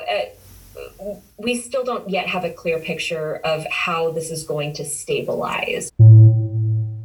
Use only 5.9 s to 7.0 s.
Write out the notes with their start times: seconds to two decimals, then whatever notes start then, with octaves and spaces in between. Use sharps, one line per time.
5.99 A2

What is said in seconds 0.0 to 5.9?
It, we still don't yet have a clear picture of how this is going to stabilize